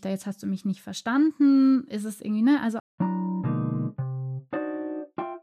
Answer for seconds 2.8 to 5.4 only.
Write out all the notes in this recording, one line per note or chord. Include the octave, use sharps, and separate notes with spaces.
F#3 D4 E4 A#5
B2 D3 F3 G#3 A#3 D#4
C3
D4 D#4 F#4 C5 D5
F4 E5 G5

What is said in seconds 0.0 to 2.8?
da? Jetzt hast du mich nicht verstanden. Ist es irgendwie, ne? Also